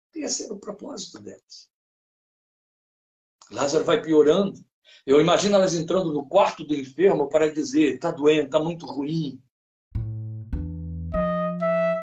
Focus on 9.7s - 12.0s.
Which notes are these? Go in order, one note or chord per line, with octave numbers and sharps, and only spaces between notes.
A2
E2 D4
F3 D#5
E5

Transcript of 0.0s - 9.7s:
Esse era o propósito delas. Lázaro vai piorando. Eu imagino elas entrando no quarto do enfermo para dizer: está doendo, está muito ruim.